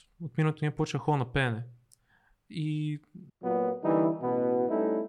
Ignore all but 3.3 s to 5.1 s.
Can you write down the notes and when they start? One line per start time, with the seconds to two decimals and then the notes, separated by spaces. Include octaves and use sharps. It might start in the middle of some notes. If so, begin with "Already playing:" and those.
3.42 A#2 F#3 B3
3.83 D3 E3 G3 A#3 D#4 E4
4.21 A1 B2 B3
4.69 G3 A3 C#4 D#4 E4 A4